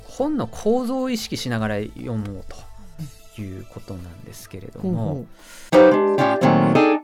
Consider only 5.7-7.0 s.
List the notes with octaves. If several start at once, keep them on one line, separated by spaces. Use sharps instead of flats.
F#3 D#4 G4 B4 C5 F5
G#3 D4
A2 G3 C#4 D4 F4 G4
A#2 D#3 F#3 A3 A#3 C4
D4 D#4 G#4 A4 G5 G#5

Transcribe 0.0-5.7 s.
本の構造を意識しながら読もうということなんですけれども、ほうほう